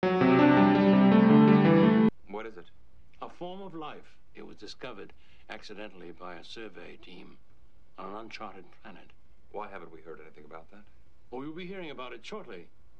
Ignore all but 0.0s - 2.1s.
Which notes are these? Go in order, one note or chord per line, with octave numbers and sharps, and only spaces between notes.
F#3
C3
D4
G3
G3
C3
A3
D3
G3
E3
A3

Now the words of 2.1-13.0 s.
What is it? A form of life. It was discovered accidentally by a survey team on an uncharted planet. Why haven't we heard anything about that? Well, we'll be hearing about it shortly.